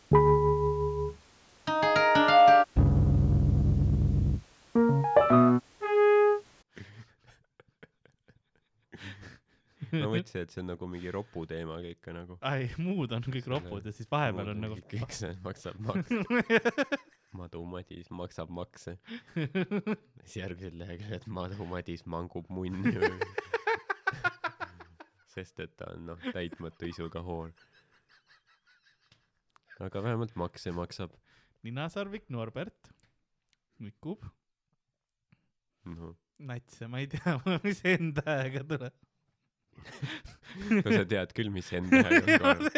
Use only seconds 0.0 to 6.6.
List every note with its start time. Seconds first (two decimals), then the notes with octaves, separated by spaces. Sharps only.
0.11 D2 G#4 B5
1.67 D#4
1.82 G#4
1.96 A#4
2.15 D4
2.28 F5
2.48 G4
2.76 G#1 D2 G2 C#3
4.75 A#3 A#4
4.89 C#3
5.04 G#5
5.16 D5 E6
5.30 B2 E5 D#6
5.83 G#4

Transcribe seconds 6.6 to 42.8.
ma mõtlesin, et see on nagu mingi ropu teema kõik nagu. ei, muud on kõik ropud ja siis vahepeal on nagu. kõik see maksab makse Madu Madis maksab makse. siis järgmisel leheküljel, et Madu Madis mangub munni sest et ta on noh, täitmatu isuga hoor. Aga vähemalt makse maksab. ninasarvik Norbert nikub no.. natse, ma ei tea, mis N-tähega tuleb no sa tead küll, mis N-tähega